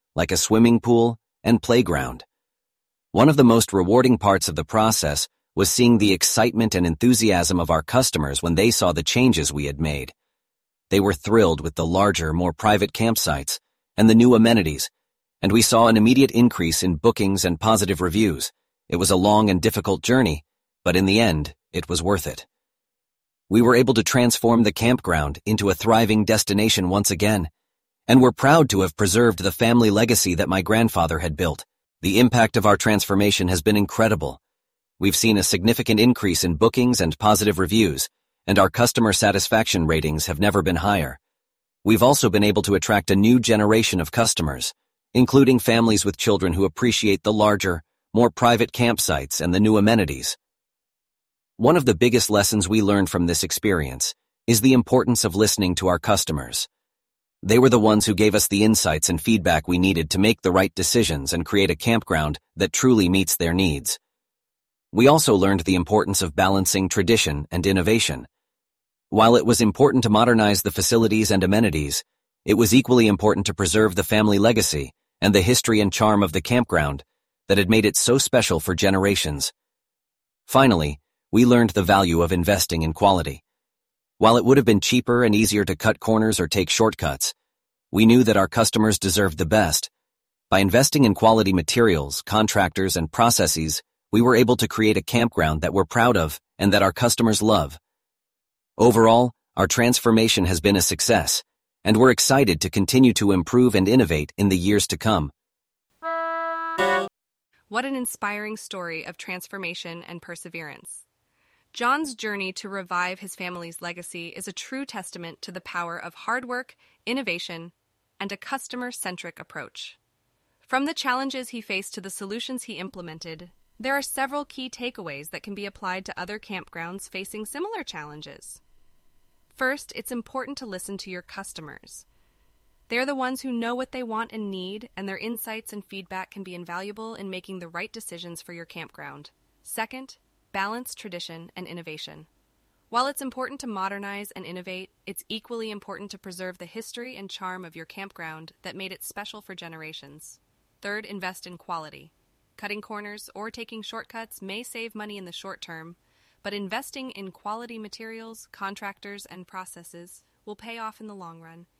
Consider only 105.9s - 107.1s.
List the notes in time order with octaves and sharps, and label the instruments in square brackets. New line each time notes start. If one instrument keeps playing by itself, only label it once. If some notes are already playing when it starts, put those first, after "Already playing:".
[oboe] E4 [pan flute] E5
[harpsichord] F3 G3 [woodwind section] F#4 [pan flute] C#5 [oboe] B5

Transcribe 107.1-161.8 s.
What an inspiring story of transformation and perseverance. John's journey to revive his family's legacy is a true testament to the power of hard work, innovation, and a customer centric approach. From the challenges he faced to the solutions he implemented, there are several key takeaways that can be applied to other campgrounds facing similar challenges. First, it's important to listen to your customers. They're the ones who know what they want and need, and their insights and feedback can be invaluable in making the right decisions for your campground. Second, balance tradition and innovation. While it's important to modernize and innovate, it's equally important to preserve the history and charm of your campground that made it special for generations. Third, invest in quality. Cutting corners or taking shortcuts may save money in the short term, but investing in quality materials, contractors, and processes will pay off in the long run